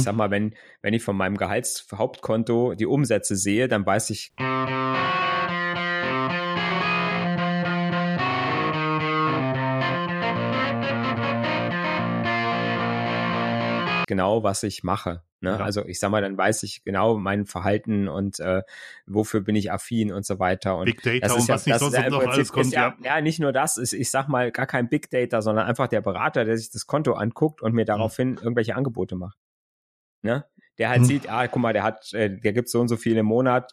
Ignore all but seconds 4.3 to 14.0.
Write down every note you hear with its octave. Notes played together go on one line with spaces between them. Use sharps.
C3
C3
F3 F#4
F3
F3
F3
C3
F3
F3 G#4
F#4
F3 G#4
F3
F3
F3
F3
C3 F#4
D#3
D#3
D#3
C3
C3
F3 F4
F3
A#3
A#2
C4
A#2 C#4
C#4
A#2
C4
A#2
C#4
F3 D#4
F3
D#4
A#2
A#2 F4
F3
A#2
F3
A#2
F3
F3 G#4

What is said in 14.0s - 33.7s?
genau, was ich mache. Ne? Ja. Also ich sag mal, dann weiß ich genau mein Verhalten und äh, wofür bin ich affin und so weiter. Und Big Data das ist und ja, was nicht sonst ja noch alles kommt. Ja, ja, nicht nur das, ist, ich sag mal, gar kein Big Data, sondern einfach der Berater, der sich das Konto anguckt und mir mhm. daraufhin irgendwelche Angebote macht. Ne? der halt hm. sieht, ah, guck mal, der hat, äh, der gibt so und so viel im Monat,